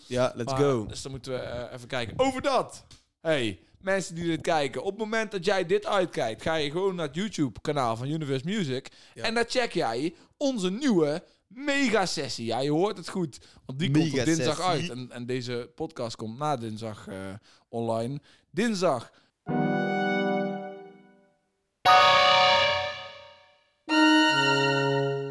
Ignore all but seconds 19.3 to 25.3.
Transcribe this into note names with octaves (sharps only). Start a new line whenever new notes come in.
D#3 F3 G3 B3 F#5
C#5 D5 F#5 A#5 D#6
D#4 A#5 F6 F#6
C#3